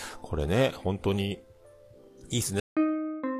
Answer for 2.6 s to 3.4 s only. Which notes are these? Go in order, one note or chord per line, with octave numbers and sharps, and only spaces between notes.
D#4
C4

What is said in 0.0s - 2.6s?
これね、本当にいいっすね。